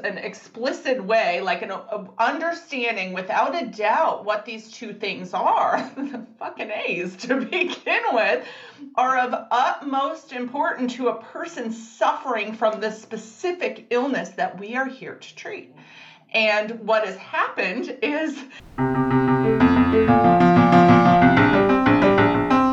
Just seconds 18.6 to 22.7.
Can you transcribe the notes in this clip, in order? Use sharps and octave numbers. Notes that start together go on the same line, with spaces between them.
C3
C3
C3
C3
A3
F2
F2
A3
A#2
F3
F3
A#2
F3
A#2
F3
C2
A#1
G3
C4
A#1
G3
A#1
A#1
C4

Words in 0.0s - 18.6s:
An explicit way like an understanding without a doubt what these two things are. The fucking a's to begin with are of utmost importance to a person suffering from the specific illness that we are here to treat. And what has happened is